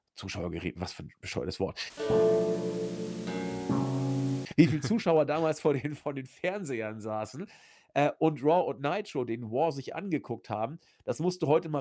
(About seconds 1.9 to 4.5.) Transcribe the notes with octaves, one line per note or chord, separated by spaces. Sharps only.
A2 A3 D4
B1 F3
F#2
C3 G3 C#4